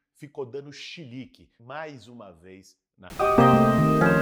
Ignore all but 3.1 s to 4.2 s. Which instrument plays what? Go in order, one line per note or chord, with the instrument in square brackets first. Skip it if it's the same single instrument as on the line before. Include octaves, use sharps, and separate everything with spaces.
[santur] F#4 G4 D#5 [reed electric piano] D#6
[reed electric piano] C3 A#3 G4 [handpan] C4 [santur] C5 D#5 G5
[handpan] A3
D#3
[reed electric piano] F3 [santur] C#4 C5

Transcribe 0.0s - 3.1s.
ficou dando chilique mais uma vez na